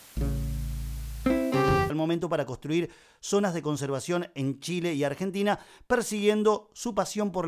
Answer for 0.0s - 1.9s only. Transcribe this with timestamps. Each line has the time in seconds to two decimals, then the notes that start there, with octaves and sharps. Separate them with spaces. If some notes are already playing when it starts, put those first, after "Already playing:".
0.17 A1 C#3
1.26 C4 E4
1.52 C2 C#3 C4 G4
1.68 F#1 E2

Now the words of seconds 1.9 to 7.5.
el momento para construir zonas de conservación en Chile y Argentina, persiguiendo su pasión por